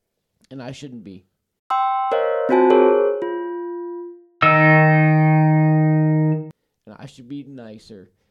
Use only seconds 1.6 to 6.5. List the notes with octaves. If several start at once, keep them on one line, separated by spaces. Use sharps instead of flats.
G5 C6 E6
A#4 C5 C#5 D#5 F5
C4 F4 F#4 C5 G#5 A5
G#4 A#4 C5 C#5
F4
D#3 D#4 E6